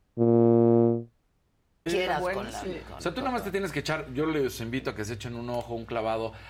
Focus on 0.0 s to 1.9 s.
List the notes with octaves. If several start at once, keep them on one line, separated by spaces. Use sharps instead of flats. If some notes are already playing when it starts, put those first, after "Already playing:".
A#2